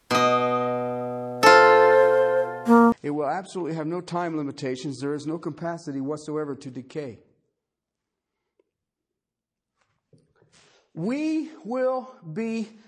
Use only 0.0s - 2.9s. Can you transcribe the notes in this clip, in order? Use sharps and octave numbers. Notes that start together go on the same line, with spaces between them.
B2 D#5
F4 A4 C5
A#3